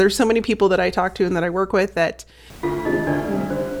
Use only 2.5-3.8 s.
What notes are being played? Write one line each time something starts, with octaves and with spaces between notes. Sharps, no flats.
D2 F4 F5
C3 D#3 G#3 D4 D#4 D#5
D2 D4 D5
C3 D#3 G3
D3 C5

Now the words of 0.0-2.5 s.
There's so many people that I talk to and that I work with that